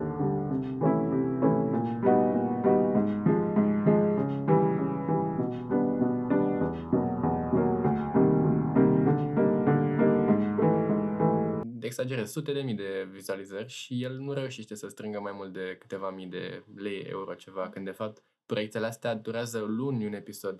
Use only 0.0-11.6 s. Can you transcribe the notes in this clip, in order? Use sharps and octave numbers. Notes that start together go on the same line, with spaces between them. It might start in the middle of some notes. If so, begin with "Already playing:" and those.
Already playing: D#2 D3
D3 G3
C3
E3 A3 C#4 E4
C3
E3 A3 C#4 E4
A#2
G3 B3 D#4 F#4
A#2
G3 B3 D#4 F#4
G#2
F3 G#3
G#2
F3 G#3
C#3
E3 G3
C#3
E3 G3
B2
G3 B3 D4
B2
G3 B3 D4
E2
B2 F#3 A#3
E2
B2 F#3 A#3
D2
C3 D#3 G3 A#3
D2
C3 D#3 G3 A#3
D3
G3 A#3 D#4
D3
G3 A#3 D#4
G#2
E3 A3
G#2
E3 A3